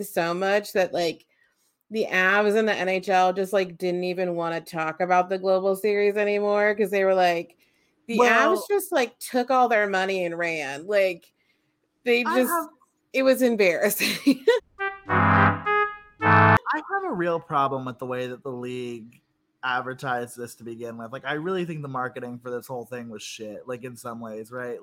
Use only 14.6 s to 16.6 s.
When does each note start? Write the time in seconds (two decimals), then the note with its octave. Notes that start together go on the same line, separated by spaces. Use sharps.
14.79 G4
15.08 G2 E3 G#3 C4 F#4
15.36 G4
15.66 G#4
16.21 G#2 E3 A3 A4